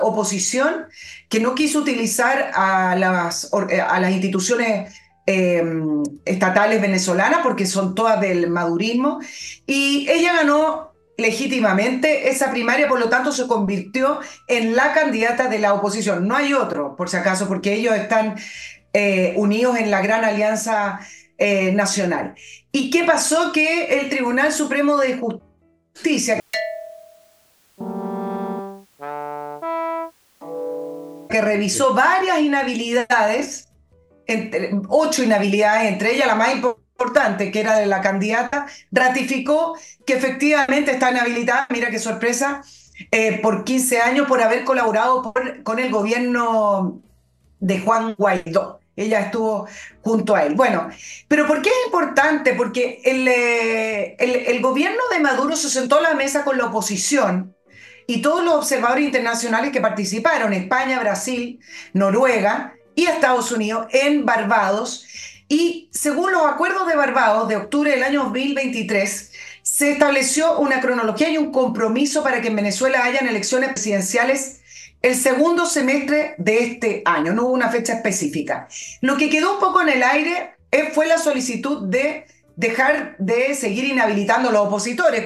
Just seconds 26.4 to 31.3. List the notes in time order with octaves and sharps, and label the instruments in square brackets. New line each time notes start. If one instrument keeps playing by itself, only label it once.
[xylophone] D#5 E5 A6 B6 C#7 F7
[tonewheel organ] F#3 A3 A#3 [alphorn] G3
[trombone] D3
E4
[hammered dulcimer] D3 E3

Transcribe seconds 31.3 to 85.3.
que revisó varias inhabilidades, entre, ocho inhabilidades, entre ellas la más importante, que era de la candidata, ratificó que efectivamente está inhabilitada. Mira qué sorpresa eh, por 15 años por haber colaborado con el gobierno de Juan Guaidó. Ella estuvo junto a él. Bueno, pero ¿por qué es importante? Porque el, eh, el, gobierno de Maduro se sentó a la mesa con la oposición y todos los observadores internacionales que participaron, España, Brasil, Noruega y Estados Unidos, en Barbados. Y según los acuerdos de Barbados de octubre del año 2023, se estableció una cronología y un compromiso para que en Venezuela hayan elecciones presidenciales el segundo semestre de este año, no hubo una fecha específica. Lo que quedó un poco en el aire fue la solicitud de dejar de seguir inhabilitando a los opositores.